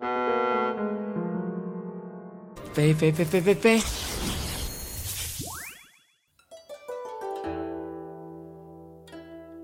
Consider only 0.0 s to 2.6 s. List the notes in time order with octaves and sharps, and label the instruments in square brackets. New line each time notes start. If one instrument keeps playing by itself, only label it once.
[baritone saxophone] B2 [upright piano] B3
[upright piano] B3
A#3
A3
G#3
F3
F#3